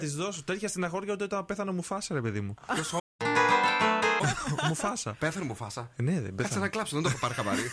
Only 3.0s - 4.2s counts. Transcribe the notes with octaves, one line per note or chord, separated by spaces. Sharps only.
A#2 D4
F#4 G#4 A#4 B4
G3 B3 C5
A4 F5 G5
F#3 A3 B4
A3 G#4 A#4 C5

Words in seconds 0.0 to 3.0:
της δώσω τέτοια στεναχώρια ότι όταν πέθανε μου φάσα, ρε παιδί μου.